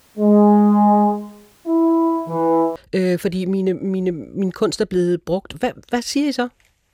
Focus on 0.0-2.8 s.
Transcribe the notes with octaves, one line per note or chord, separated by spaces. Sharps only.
G#3
E4
E3